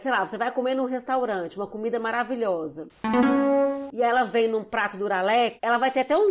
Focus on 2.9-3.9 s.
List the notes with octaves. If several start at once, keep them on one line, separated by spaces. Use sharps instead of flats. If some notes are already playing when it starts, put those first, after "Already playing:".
A3
B3
C#4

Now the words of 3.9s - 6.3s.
e ela vem num prato duralec, ela vai ter até um